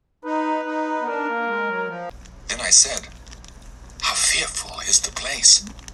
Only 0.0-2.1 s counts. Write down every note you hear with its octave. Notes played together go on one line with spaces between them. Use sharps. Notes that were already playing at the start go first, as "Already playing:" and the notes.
D#4 B4
D#4
B3
D4 A#4
A#3
G#3
F#3
F3